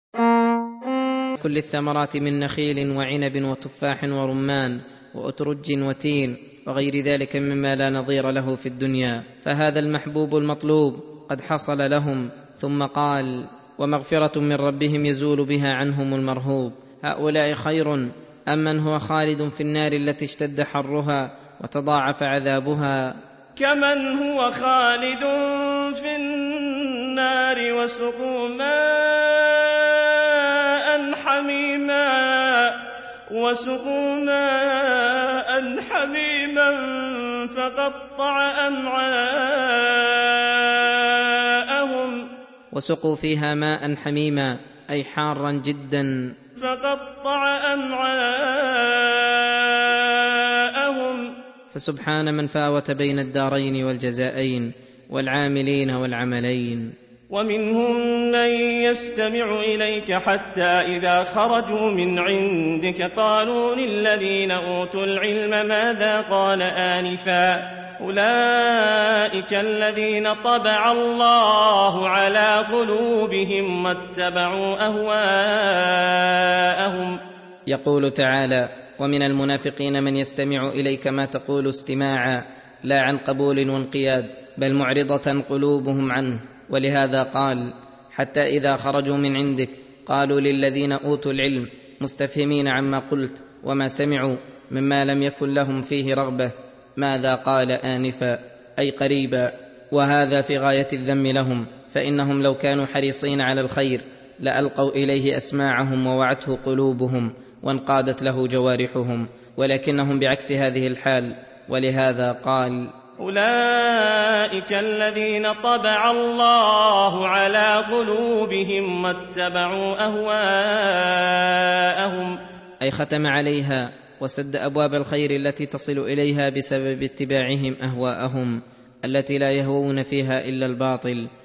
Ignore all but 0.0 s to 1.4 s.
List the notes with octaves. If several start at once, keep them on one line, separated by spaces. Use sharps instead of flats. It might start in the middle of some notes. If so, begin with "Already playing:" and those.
A#3
C4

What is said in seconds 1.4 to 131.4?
كل الثمرات من نخيل وعنب وتفاح ورمان وأترج وتين. وغير ذلك مما لا نظير له في الدنيا. فهذا المحبوب المطلوب قد حصل لهم ثم قال ومغفرة من ربهم يزول بها عنهم المرهوب. هؤلاء خير أم من هو خالد في النار التي اشتد حرها وتضاعف عذابها؟ كمن هو خالد في النار وسقوا ماء حميما وسقوا ماء حميما فقطع أمعاءهم وسقوا فيها ماء حميما أي حارا جدا. فقطع أمعاءهم فسبحان من فاوت بين الدارين والجزائين والعاملين والعملين. ومنهم من يستمع إليك حتى إذا خرجوا من عندك قالوا للذين أوتوا العلم ماذا قال آنفا أولئك الذين طبع الله على قلوبهم واتبعوا أهواءهم. يقول تعالى ومن المنافقين من يستمع إليك ما تقول استماعا لا عن قبول وانقياد بل معرضة قلوبهم عنه. ولهذا قال حتى إذا خرجوا من عندك قالوا للذين أوتوا العلم مستفهمين عما قلت وما سمعوا مما لم يكن لهم فيه رغبة ماذا قال آنفا؟ أي قريبا؟ وهذا في غاية الذم لهم فإنهم لو كانوا حريصين على الخير لألقوا إليه أسماعهم ووعته قلوبهم وانقادت له جوارحهم ولكنهم بعكس هذه الحال ولهذا قال أولئك الذين طبع الله على قلوبهم واتبعوا أهواءهم. أي ختم عليها وسد أبواب الخير التي تصل إليها بسبب اتباعهم أهواءهم التي لا يهوون فيها إلا الباطل.